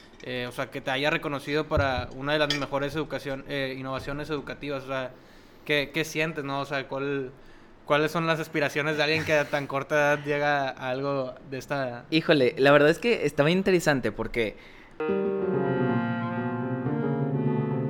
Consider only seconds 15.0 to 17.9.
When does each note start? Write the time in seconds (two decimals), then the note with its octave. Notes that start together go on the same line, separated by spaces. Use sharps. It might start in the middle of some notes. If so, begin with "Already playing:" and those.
Already playing: D#3
15.08 G3
15.25 G3
15.41 F3 F#3
15.53 C#3
15.65 C3
15.77 B2
15.89 A#2
16.37 B2
16.62 C3
16.86 D3 A#3
17.03 C#3
17.18 C3
17.34 B2 A3
17.46 B2
17.58 B2
17.70 C3